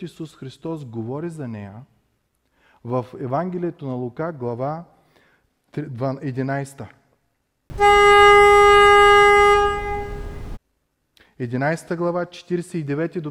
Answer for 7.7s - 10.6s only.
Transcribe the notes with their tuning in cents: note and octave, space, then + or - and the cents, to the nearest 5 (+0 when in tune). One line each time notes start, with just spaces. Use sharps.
G#4 -25